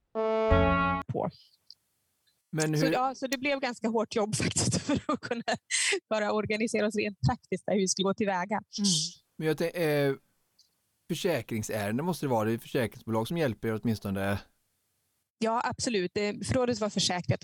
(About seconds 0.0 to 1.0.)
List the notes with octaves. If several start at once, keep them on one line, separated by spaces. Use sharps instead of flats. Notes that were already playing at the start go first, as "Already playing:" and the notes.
A3
F2 C#4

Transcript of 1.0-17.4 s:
på. Men hur... så, ja, så det blev ganska hårt jobb faktiskt för att kunna bara organisera oss rent praktiskt hur vi skulle gå tillväga. Mm. Men jag tänkte, eh, försäkringsärende måste det vara, det är försäkringsbolag som hjälper er åtminstone? Ja, absolut. Förrådet var försäkrat